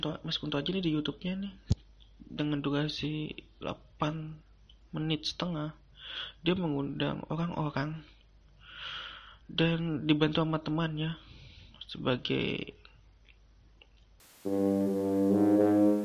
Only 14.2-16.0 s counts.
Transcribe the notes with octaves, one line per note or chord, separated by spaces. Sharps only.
G2
G2
G#2
G#2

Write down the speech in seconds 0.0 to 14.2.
Mas Kunto aja nih di YouTube-nya nih dengan durasi 8 menit setengah dia mengundang orang-orang dan dibantu sama temannya sebagai